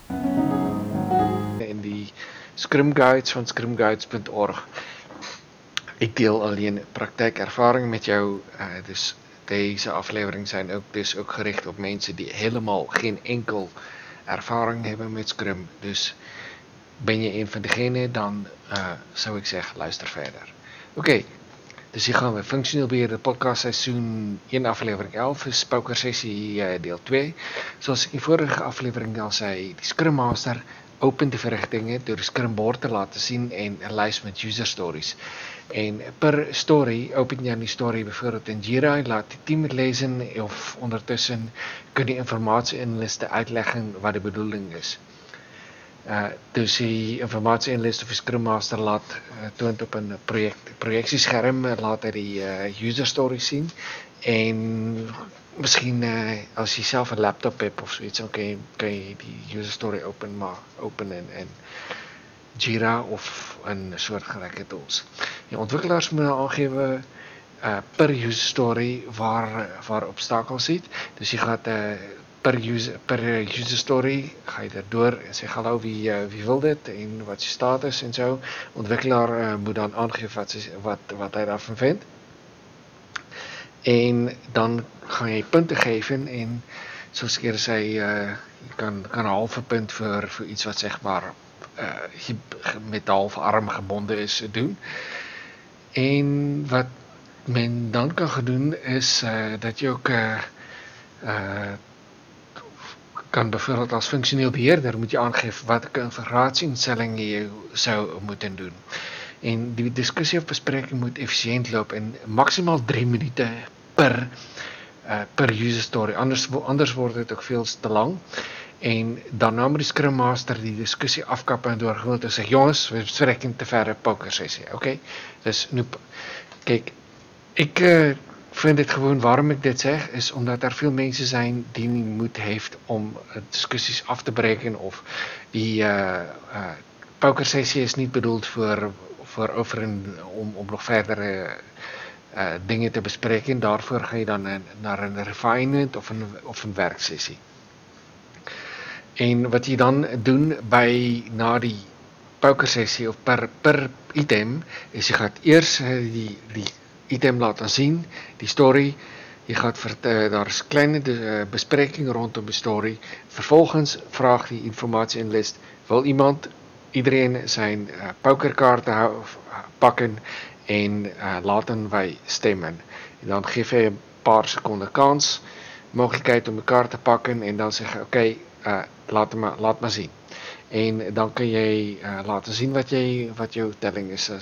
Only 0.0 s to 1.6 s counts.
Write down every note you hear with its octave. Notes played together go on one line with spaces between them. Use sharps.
F#2 B3
C#4
C#3 F#3 D#4
G#4
G#2
D#3 F#3
F#4
G#2 G#4